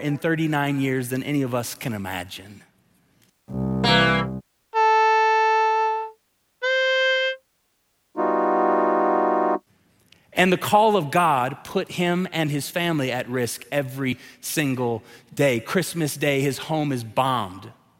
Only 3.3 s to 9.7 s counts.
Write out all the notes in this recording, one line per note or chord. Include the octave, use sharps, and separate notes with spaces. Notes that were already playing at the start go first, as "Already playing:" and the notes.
C2
E3 A#3
A4
C5
G3 B3 D#4 F4 F#4